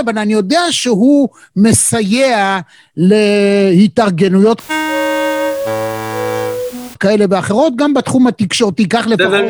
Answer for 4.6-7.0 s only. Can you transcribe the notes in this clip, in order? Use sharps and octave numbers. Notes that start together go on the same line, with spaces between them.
D#4
C#5
A2
B4
B3